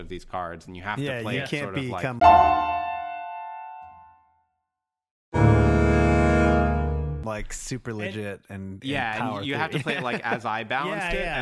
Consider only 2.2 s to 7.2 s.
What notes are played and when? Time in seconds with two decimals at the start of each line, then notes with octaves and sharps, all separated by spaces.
2.21 F5 F#5 A5 C6
5.34 D2 A2 D3 E3 G#3 A#3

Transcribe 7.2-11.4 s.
like. like, super legit and, yeah, and power and you have to play it like as I balanced Yeah, it, yeah.